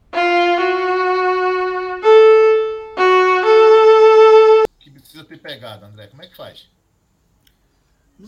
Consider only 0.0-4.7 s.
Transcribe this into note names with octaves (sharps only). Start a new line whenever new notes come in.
F4
F#4
A4
F#4
A4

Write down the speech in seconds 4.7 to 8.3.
que precisa ter pegada, André. Como é que faz? Não